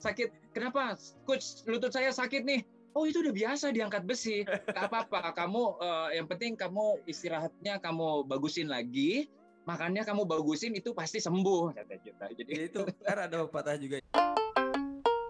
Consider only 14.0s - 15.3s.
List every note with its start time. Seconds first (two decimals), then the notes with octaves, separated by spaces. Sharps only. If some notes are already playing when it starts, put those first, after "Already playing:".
14.14 D4 E4 F4
14.37 A4
14.56 C4 G4 C5
14.74 C#4
15.06 A#4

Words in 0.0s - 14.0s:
Sakit. Kenapa, coach? Lutut saya sakit nih oh itu udah biasa diangkat besi gak apa-apa kamu uh, yang penting kamu istirahatnya kamu bagusin lagi makannya kamu bagusin itu pasti sembuh kata kita jadi ya, itu kan ada pepatah juga